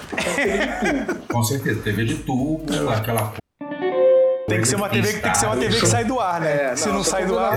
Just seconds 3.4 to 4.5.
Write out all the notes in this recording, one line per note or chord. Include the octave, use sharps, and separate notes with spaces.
D4
D4
F#4
C5